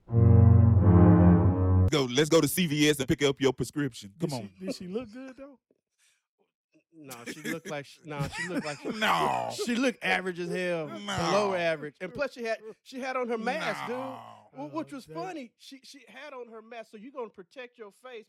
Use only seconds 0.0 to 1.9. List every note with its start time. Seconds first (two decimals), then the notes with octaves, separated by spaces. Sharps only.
0.10 F#2 A#2
0.78 F2 G#2
1.46 F#2